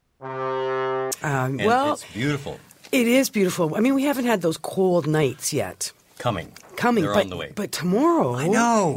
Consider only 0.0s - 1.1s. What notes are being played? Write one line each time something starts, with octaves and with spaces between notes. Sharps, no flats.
C3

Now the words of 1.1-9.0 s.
Um, well- it's beautiful. It is beautiful. I mean, we haven't had those cold nights yet. Coming, Coming, They're but, on the way. but tomorrow, I know.